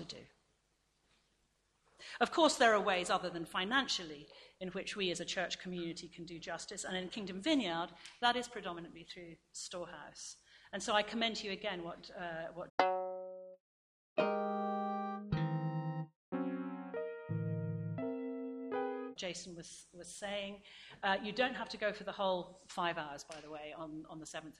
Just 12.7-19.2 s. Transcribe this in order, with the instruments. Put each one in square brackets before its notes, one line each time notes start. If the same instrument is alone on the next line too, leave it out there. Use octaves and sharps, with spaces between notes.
[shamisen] F#3
[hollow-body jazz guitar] G#3 A#4 D#5 [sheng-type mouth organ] G4 G5
[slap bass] D#3 E3 [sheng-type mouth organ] C4 A#5
[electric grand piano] F#3 C4 C#4
A#4 D#5
[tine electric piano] A2 D3 E3
[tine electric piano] C4 A#4 [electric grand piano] E5
[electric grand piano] G#4 B4 G5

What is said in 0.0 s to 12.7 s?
do. Of course, there are ways other than financially in which we as a church community can do justice, and in Kingdom Vineyard, that is predominantly through Storehouse. And so I commend to you again what, uh, what